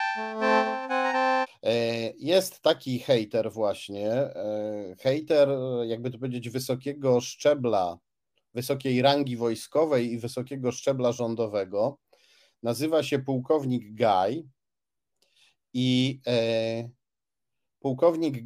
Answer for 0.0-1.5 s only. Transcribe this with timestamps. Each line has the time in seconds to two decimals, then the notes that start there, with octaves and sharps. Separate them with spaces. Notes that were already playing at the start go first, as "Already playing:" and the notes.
Already playing: G5 A5
0.17 A3
0.41 C4 G5 A5
0.65 C4
0.89 C4 F#5 G#5
1.04 A#5
1.13 C4 G5 A5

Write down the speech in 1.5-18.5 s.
Jest taki hejter właśnie, hejter, jakby to powiedzieć, wysokiego szczebla, wysokiej rangi wojskowej i wysokiego szczebla rządowego. Nazywa się pułkownik Gaj i e, pułkownik